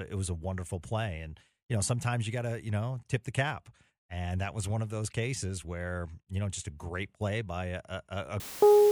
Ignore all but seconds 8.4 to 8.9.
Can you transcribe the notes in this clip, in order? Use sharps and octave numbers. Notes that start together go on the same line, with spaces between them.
G#4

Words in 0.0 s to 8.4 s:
a, it was a wonderful play. And you know, sometimes you got to you know tip the cap. And that was one of those cases where you know just a great play by a, a, a